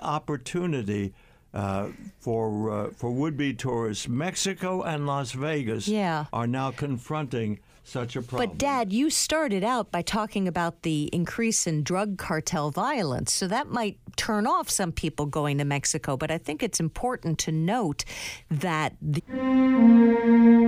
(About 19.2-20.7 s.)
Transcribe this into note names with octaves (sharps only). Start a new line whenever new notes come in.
C4
A#3